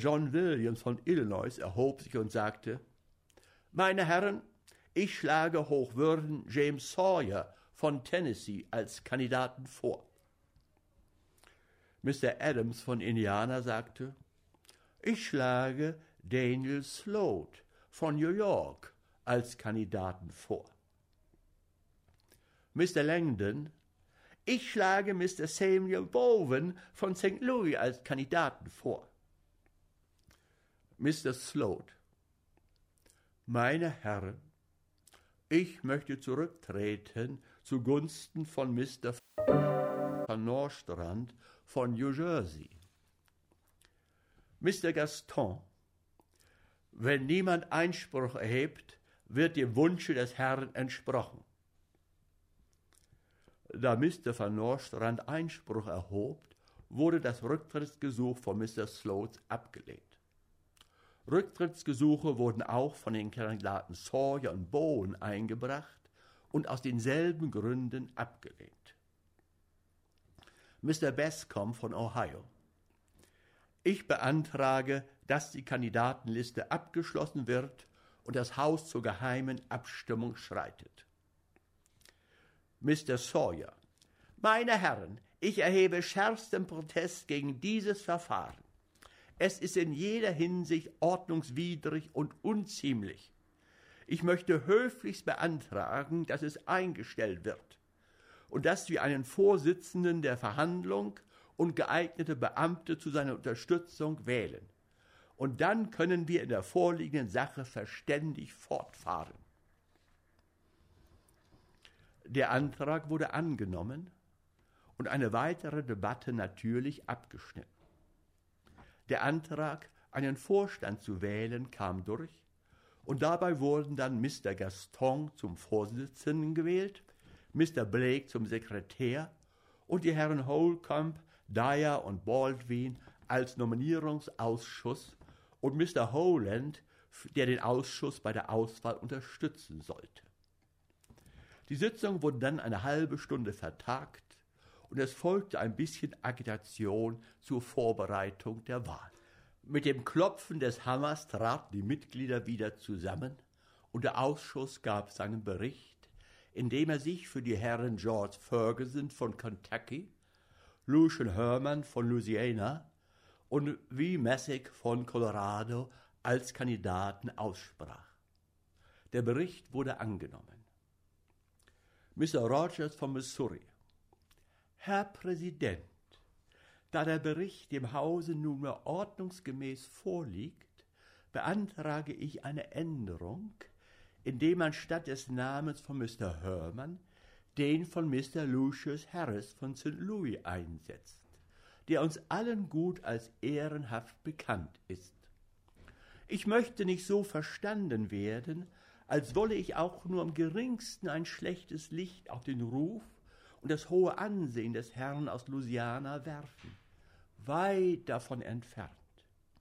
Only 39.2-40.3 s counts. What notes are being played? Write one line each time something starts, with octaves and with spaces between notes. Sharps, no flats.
D#5
D3 G3 C4 D5